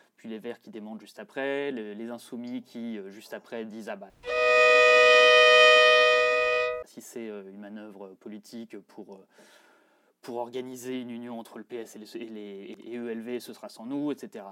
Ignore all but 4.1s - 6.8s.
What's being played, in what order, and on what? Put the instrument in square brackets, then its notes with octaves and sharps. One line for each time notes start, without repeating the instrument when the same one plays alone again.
[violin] B4 D#5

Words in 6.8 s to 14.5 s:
si c'est une manœuvre politique pour, pour organiser une union entre le PS et, les, ELV, ce sera sans nous, etc.